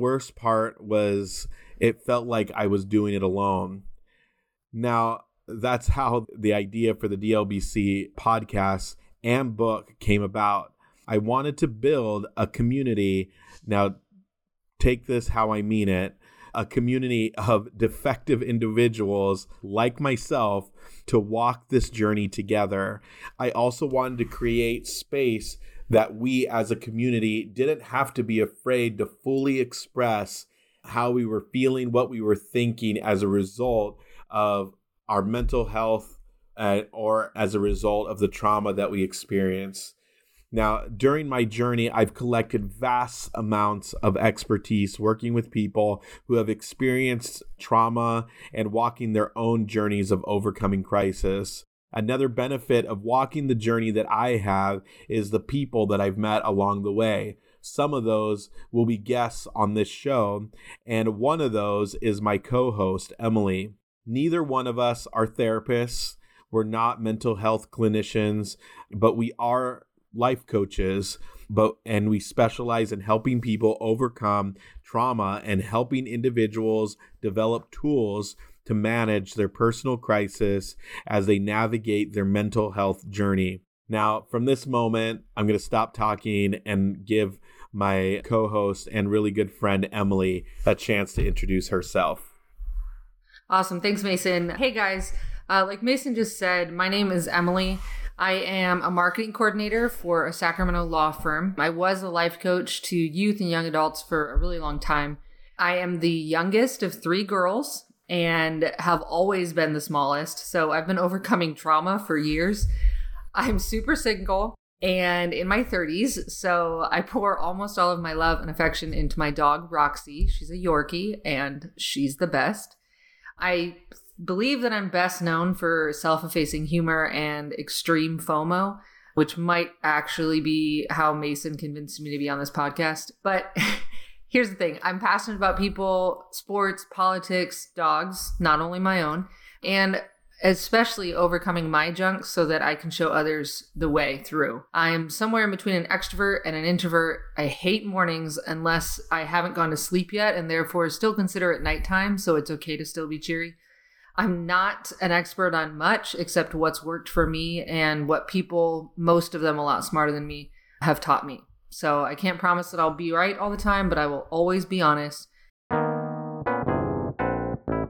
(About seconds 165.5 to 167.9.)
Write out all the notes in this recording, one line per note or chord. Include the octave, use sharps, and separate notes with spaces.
D#3 A#3 B3
A#2 B3 C#4 B4
G1 E2 C3 G#4 G#5
A#1 C4 B4 F#5 A5
A1 E4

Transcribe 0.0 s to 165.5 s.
worst part was it felt like I was doing it alone. Now, that's how the idea for the DLBC podcast and book came about. I wanted to build a community. Now, take this how I mean it a community of defective individuals like myself to walk this journey together. I also wanted to create space that we as a community didn't have to be afraid to fully express how we were feeling, what we were thinking as a result of our mental health uh, or as a result of the trauma that we experience. Now, during my journey, I've collected vast amounts of expertise working with people who have experienced trauma and walking their own journeys of overcoming crisis. Another benefit of walking the journey that I have is the people that I've met along the way. Some of those will be guests on this show, and one of those is my co host, Emily. Neither one of us are therapists. We're not mental health clinicians, but we are life coaches but and we specialize in helping people overcome trauma and helping individuals develop tools to manage their personal crisis as they navigate their mental health journey. Now from this moment i'm going to stop talking and give my co-host and really good friend emily a chance to introduce herself. Awesome. Thanks mason. Hey guys. Uh, like mason just said my name is emily I am a marketing coordinator for a Sacramento law firm. I was a life coach to youth and young adults for a really long time. I am the youngest of three girls and have always been the smallest. So I've been overcoming trauma for years. I'm super single and in my 30s. So I pour almost all of my love and affection into my dog, Roxy. She's a Yorkie and she's the best. I believe that I'm best known for self effacing humor and extreme FOMO, which might actually be how Mason convinced me to be on this podcast. But here's the thing I'm passionate about people, sports, politics, dogs, not only my own, and especially overcoming my junk so that I can show others the way through. I'm somewhere in between an extrovert and an introvert. I hate mornings unless I haven't gone to sleep yet and therefore still consider it nighttime, so it's okay to still be cheery. I'm not an expert on much except what's worked for me and what people, most of them a lot smarter than me, have taught me. So I can't promise that I'll be right all the time, but I will always be honest.